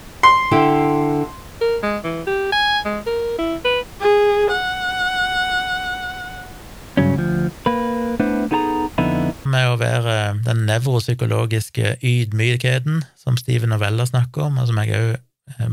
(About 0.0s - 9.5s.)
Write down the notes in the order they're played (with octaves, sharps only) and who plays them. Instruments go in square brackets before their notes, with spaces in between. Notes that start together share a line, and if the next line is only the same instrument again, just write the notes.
[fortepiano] C6
[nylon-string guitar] D3 E4 G4
[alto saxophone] A#4
G#3
E3
G4
G#5
G#3
A#4
E4
B4
[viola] G#4
F#5
[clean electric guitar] G2 C#3 F#3 C#4
D2 F3
A#3 B4
A3 B3 D4 E4 B4 C5
B3 D#4 G#4 A4 A5 A#5
F2 D3 B3 D#4 E4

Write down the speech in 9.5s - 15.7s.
med å være den nevropsykologiske ydmykheten som Steven Novella snakker om, og som jeg òg eh,